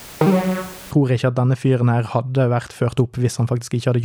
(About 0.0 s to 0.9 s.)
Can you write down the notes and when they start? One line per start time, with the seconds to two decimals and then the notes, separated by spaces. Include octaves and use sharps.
0.21 D#3
0.26 G3
0.32 F#3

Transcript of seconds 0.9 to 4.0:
tror ikke at denne fyren her hadde vært ført opp hvis han faktisk ikke hadde